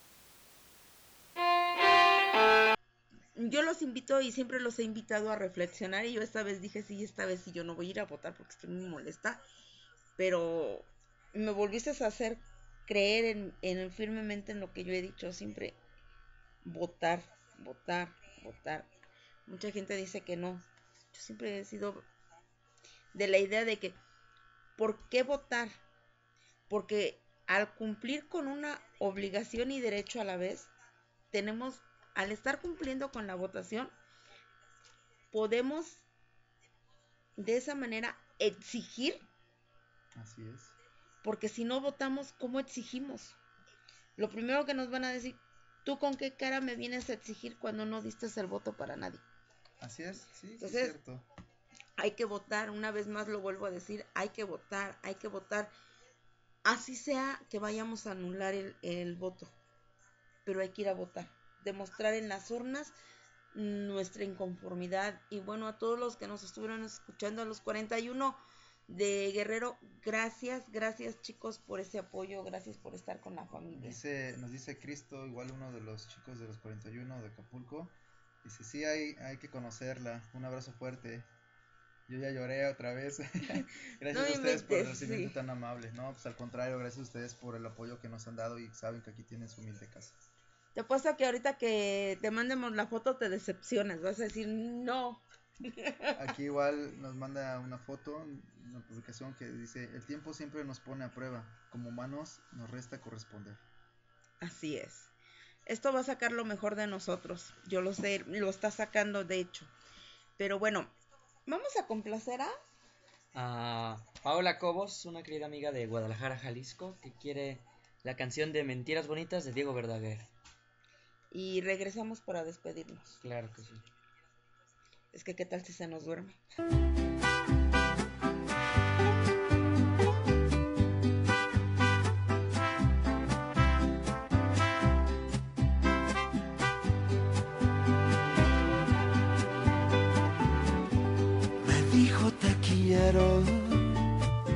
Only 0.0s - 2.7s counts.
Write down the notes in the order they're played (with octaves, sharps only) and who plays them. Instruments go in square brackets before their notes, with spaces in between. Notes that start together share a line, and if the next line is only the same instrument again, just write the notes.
[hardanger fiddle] F4
F4 G4
A3 G#5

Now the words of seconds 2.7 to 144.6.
Yo los invito y siempre los he invitado a reflexionar y yo esta vez dije, sí, esta vez sí yo no voy a ir a votar porque estoy muy molesta, pero me volviste a hacer creer en, en firmemente en lo que yo he dicho siempre, votar, votar, votar. Mucha gente dice que no. Yo siempre he sido de la idea de que, ¿por qué votar? Porque al cumplir con una obligación y derecho a la vez, tenemos, al estar cumpliendo con la votación, podemos de esa manera exigir, Así es. porque si no votamos, ¿cómo exigimos? Lo primero que nos van a decir, ¿tú con qué cara me vienes a exigir cuando no diste el voto para nadie? Así es, sí, sí es Entonces, cierto. hay que votar, una vez más lo vuelvo a decir, hay que votar, hay que votar, así sea que vayamos a anular el, el voto, pero hay que ir a votar, demostrar en las urnas nuestra inconformidad y bueno, a todos los que nos estuvieron escuchando, a los 41, de Guerrero. Gracias, gracias chicos por ese apoyo, gracias por estar con la familia. Dice, nos dice Cristo, igual uno de los chicos de los 41 de Acapulco. Dice, sí, hay, hay que conocerla. Un abrazo fuerte. Yo ya lloré otra vez. gracias No a ustedes por el recibimiento sí. tan amable. No, pues al contrario, gracias a ustedes por el apoyo que nos han dado y saben que aquí tienen su humilde casa. Te apuesto que ahorita que te mandemos la foto te decepcionas, vas a decir no. Aquí igual nos manda una foto, una publicación que dice, el tiempo siempre nos pone a prueba. Como humanos nos resta corresponder. Así es. Esto va a sacar lo mejor de nosotros. Yo lo sé, lo está sacando de hecho. Pero bueno, vamos a complacer a... a Paola Cobos, una querida amiga de Guadalajara, Jalisco, que quiere la canción de Mentiras Bonitas de Diego Verdaguer. Y regresamos para despedirnos. Claro que sí. Es que qué tal si se nos duerme. Me dijo te quiero